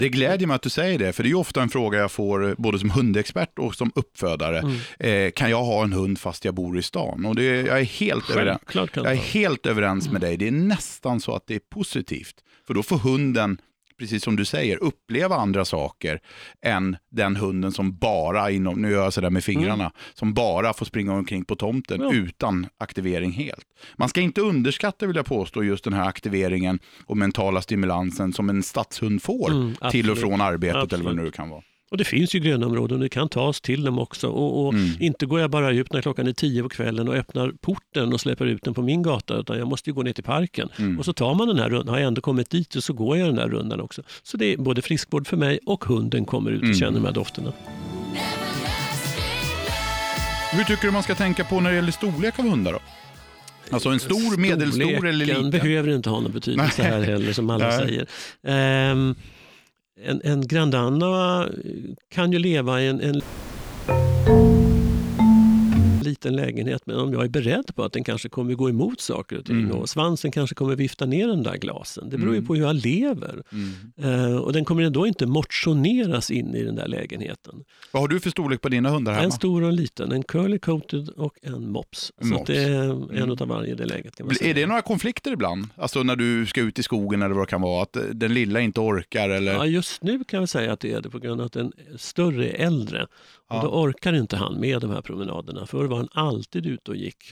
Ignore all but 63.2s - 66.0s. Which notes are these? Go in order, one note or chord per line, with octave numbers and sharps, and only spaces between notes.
F#2 C3
G1 C2 F3 A#3 A4
A3 A#3
F#2 A#3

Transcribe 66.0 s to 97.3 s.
liten lägenhet, men om jag är beredd på att den kanske kommer gå emot saker och ting mm. och svansen kanske kommer vifta ner den där glasen. Det beror ju mm. på hur jag lever. Mm. Uh, och den kommer ändå inte motioneras in i den där lägenheten. Vad har du för storlek på dina hundar hemma? En stor och en liten, en curly coated och en mops. En så mops. det är en mm. av varje i det läget. Kan man säga. Är det några konflikter ibland? Alltså när du ska ut i skogen eller vad det kan vara, att den lilla inte orkar? Eller? Ja, just nu kan jag säga att det är det på grund av att den större är äldre. Och Då orkar inte han med de här promenaderna. Förr var han alltid ute och gick